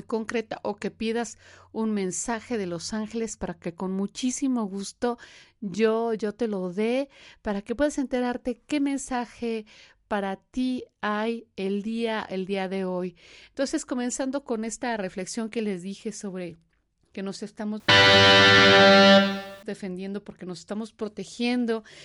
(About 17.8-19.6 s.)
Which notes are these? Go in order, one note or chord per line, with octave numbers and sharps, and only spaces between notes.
G3 B4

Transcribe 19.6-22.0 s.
defendiendo porque nos estamos protegiendo